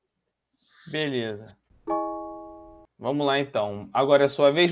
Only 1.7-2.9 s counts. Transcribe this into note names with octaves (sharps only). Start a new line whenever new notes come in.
E4 G#4 D#5 G#5 C#6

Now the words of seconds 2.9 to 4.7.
Vamos lá, então. Agora é sua vez,